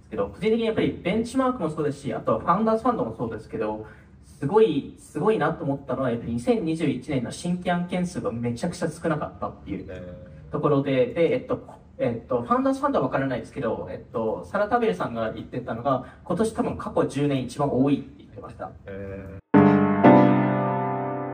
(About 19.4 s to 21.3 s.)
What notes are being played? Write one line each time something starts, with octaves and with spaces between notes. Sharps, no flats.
G2 D3 G#3
C3 G3 B3 D4 F4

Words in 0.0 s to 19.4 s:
けど、個人的にやっぱりベンチマークもそうですし、あとはファウンダーズファンドもそうですけど、すごい、すごいなと思ったのは、やっぱり2021年の新規案件数がめちゃくちゃ少なかったっていう ところで、で、えっと、えっと、ファンダーズファンドは分からないですけど、えっと、サラ・タベルさんが言ってたのが、今年多分過去10年一番多いって言ってました。